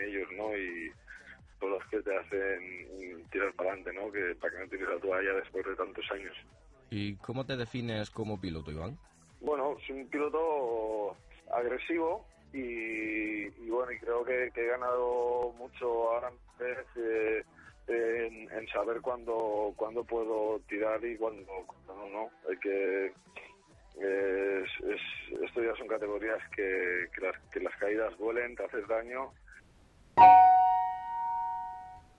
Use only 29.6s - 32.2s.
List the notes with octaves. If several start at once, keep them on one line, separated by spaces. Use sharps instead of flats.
F#5 A#5